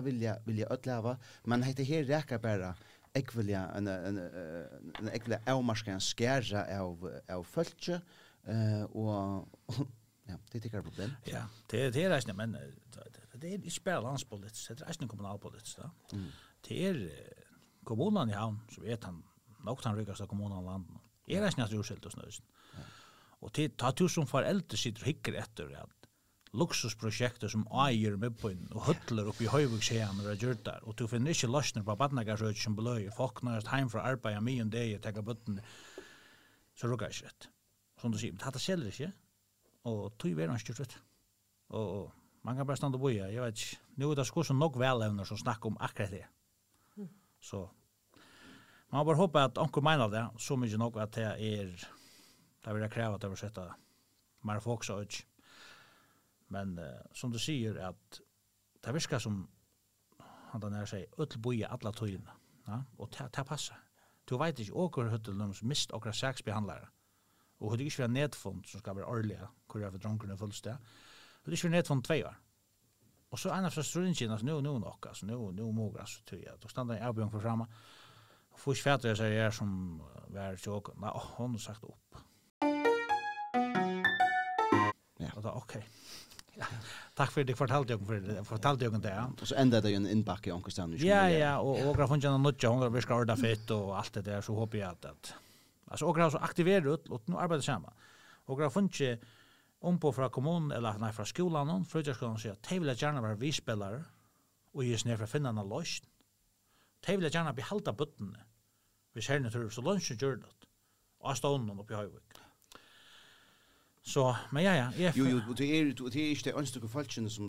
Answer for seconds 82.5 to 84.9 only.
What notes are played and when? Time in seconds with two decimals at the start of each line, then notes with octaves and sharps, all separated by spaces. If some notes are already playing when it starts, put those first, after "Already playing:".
82.62 D4
82.85 A#4
83.09 G#5
83.54 B3
83.75 F#3
84.05 A6
84.20 F#5
84.58 A4
84.72 G#2